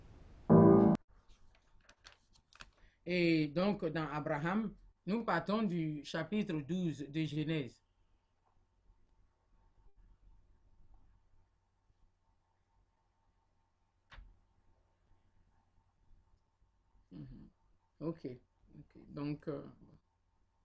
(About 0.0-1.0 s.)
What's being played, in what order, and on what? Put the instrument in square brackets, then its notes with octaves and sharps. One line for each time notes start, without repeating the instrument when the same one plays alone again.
[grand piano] A1 A2 G3